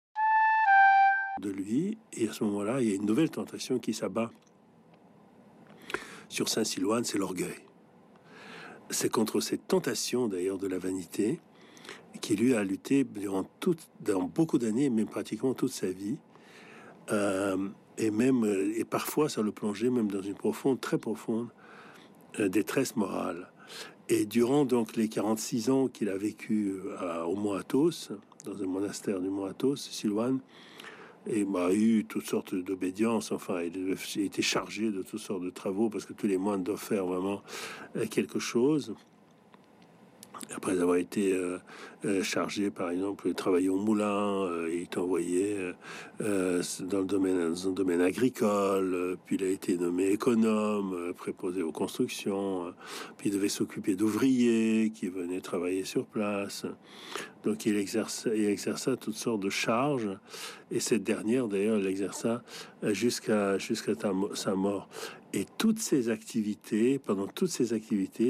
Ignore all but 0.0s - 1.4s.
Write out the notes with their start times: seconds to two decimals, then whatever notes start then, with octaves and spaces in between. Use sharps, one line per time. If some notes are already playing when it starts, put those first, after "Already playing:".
0.18 A5
0.66 G5